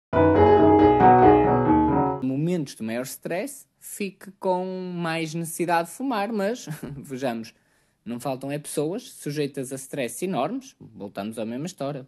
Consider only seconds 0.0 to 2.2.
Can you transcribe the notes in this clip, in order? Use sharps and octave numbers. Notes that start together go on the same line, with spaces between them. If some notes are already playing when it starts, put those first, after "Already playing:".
F#2 D#3 B4
F#1 G#4
G#4
F#2 D#3 G#4
G#4
B1 G#4
B2 F#3 F#4
F#4
B1 G#4
B2 F#3
D#2
C#3 F#3